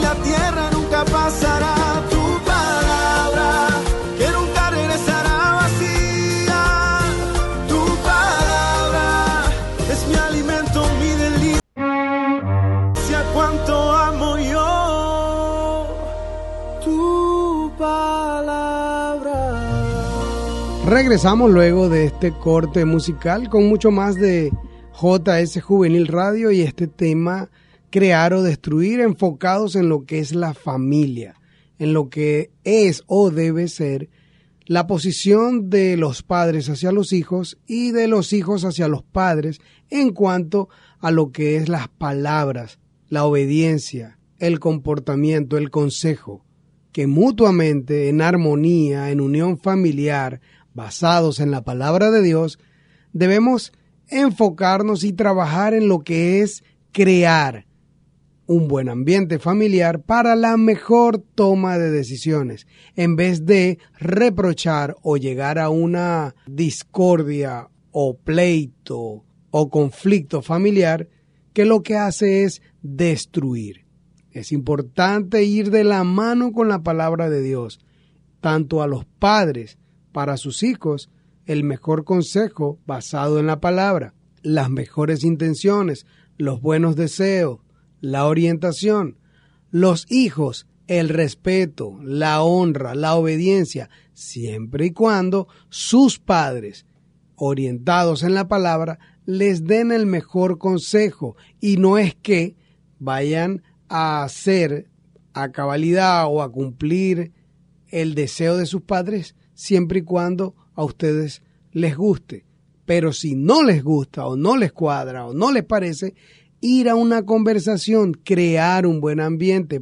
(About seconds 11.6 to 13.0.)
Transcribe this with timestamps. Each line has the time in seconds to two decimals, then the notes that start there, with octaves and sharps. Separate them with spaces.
11.80 C#4
12.42 G2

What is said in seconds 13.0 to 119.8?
Regresamos luego de este corte musical con mucho más de JS Juvenil Radio y este tema crear o destruir enfocados en lo que es la familia, en lo que es o debe ser la posición de los padres hacia los hijos y de los hijos hacia los padres en cuanto a lo que es las palabras, la obediencia, el comportamiento, el consejo, que mutuamente en armonía, en unión familiar, basados en la palabra de Dios, debemos enfocarnos y trabajar en lo que es crear un buen ambiente familiar para la mejor toma de decisiones, en vez de reprochar o llegar a una discordia o pleito o conflicto familiar que lo que hace es destruir. Es importante ir de la mano con la palabra de Dios, tanto a los padres para sus hijos, el mejor consejo basado en la palabra, las mejores intenciones, los buenos deseos, la orientación. Los hijos el respeto, la honra, la obediencia, siempre y cuando sus padres, orientados en la palabra, les den el mejor consejo y no es que vayan a hacer a cabalidad o a cumplir el deseo de sus padres siempre y cuando a ustedes les guste. Pero si no les gusta o no les cuadra o no les parece, ir a una conversación, crear un buen ambiente